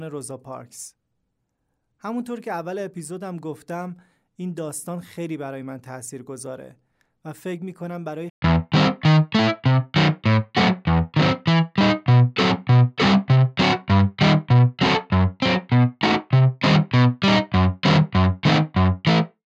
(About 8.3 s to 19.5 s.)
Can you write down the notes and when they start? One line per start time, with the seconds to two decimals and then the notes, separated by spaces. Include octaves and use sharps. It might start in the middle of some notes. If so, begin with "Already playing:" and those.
8.44 E2
8.74 D#3 G3 C4
9.05 D#3
9.35 A3 E4
9.66 C3
9.96 D#3 F#3
10.26 A2
10.57 F#3 A3 C4 F#4
10.87 E2
11.16 D#3 F#3 C4
11.47 E3
11.78 G3 D#4
12.08 B2
12.39 F#3 C4 F#4 A4
12.69 B2
13.00 G3 C4 F#4 A4
13.30 C3
13.59 F#3 C4 F#4
13.90 G2
14.21 D#3 G3 D#4
14.50 B2
14.81 F#3 C4 F#4 A4
15.12 F#2
15.42 F#3 C4
15.72 B2
16.03 A3 D#4 F#4
16.33 C3
16.64 D#3 G3 C4 D#4
16.94 B2
17.23 G3 D#4
17.54 F#2
17.85 D#3 G3 C4 F#4
18.15 F#2
18.45 D#3 A3 C4 D#4
18.76 F#2
19.07 E3 A3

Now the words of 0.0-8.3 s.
روزا پارکس. همونطور که اول اپیزودم گفتم این داستان خیلی برای من تأثیر گذاره و فکر می‌کنم برای